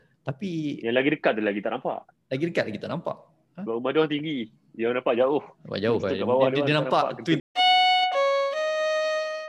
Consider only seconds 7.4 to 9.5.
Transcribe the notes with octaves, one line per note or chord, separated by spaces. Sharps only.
F#5
C#5
D#5